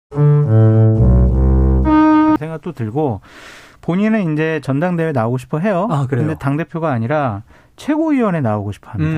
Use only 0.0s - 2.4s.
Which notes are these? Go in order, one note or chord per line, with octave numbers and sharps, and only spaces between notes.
D3
A2
B1
C2
D#4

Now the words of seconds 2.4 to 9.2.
생각도 들고 본인은 이제 전당대회 나오고 싶어 해요. 아, 그래요? 근데 당 대표가 아니라 최고위원회 나오고 싶어 합니다.